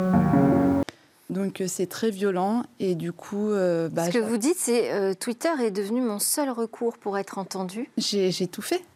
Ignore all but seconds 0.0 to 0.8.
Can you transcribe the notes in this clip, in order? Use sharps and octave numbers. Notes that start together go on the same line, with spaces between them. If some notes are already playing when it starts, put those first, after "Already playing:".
Already playing: F#3
D#2
C#3
F#2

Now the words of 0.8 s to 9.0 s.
Donc euh, c'est très violent et du coup... Euh, bah, Ce que vous dites, c'est euh, Twitter est devenu mon seul recours pour être entendu. J'ai tout fait.